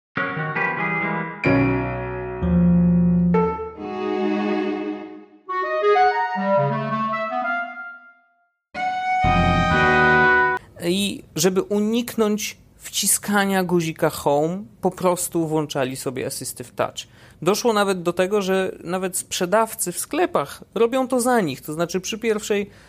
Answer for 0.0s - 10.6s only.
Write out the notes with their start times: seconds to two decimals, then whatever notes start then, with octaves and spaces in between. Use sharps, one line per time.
0.17 F#3 C#4 A#4
0.36 D#3 F#4
0.55 F3 A#3 C#4 G4 B4
0.77 E3 G3 G#4
1.01 E3 G3 G#3 A#3
1.44 B1 C#4 D7
2.42 D#2 F3
3.34 A4
3.77 G#3 D#4 F#4 G#4
5.49 F#4
5.63 D#5
5.82 G#4
5.95 F#5
6.12 A#5
6.36 G3
6.57 C#3
6.70 A3
6.90 A3
7.12 E5
7.29 B3
7.43 F5
8.75 F#5
9.24 E1 F2 D#5 G5
9.71 D#2 D3 F#4 B4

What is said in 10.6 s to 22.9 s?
I żeby uniknąć wciskania guzika Home po prostu włączali sobie Assistive Touch. Doszło nawet do tego, że nawet sprzedawcy w sklepach robią to za nich. To znaczy przy pierwszej